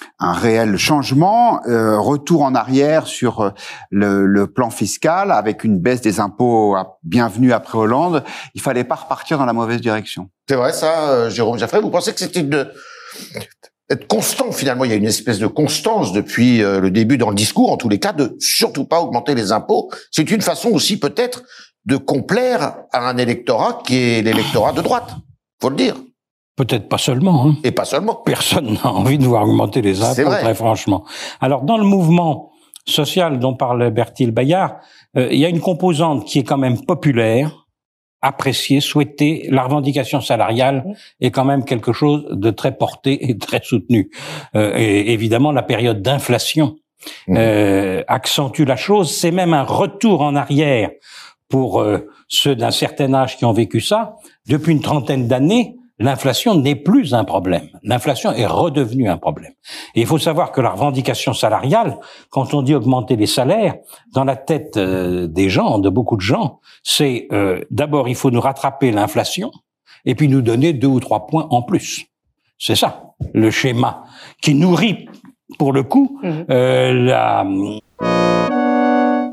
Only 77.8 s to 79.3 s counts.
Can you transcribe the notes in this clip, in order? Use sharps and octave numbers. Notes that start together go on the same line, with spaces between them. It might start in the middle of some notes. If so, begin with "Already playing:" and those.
A#1 F3 B4 C#5 D#5
B3 D4 C#5 F#5